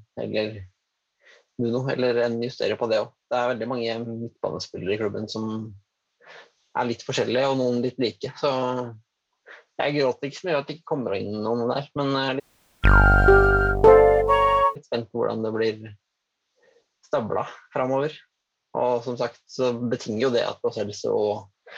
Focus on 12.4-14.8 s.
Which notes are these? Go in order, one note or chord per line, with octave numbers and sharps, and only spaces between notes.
G1 F6 G6
G4
A4 C5 D5 F5
C#5 A#5 C#6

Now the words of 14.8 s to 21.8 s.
litt spent på hvordan det blir stabla framover. Og som sagt så betinger jo det at Procels og